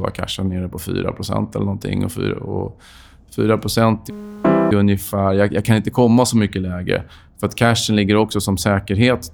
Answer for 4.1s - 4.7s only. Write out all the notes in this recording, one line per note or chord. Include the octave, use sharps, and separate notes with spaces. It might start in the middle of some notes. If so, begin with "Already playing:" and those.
Already playing: G#3
E3 G3 C4 E4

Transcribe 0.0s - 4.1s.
var cashen nere på 4% eller någonting. Och 4, och 4%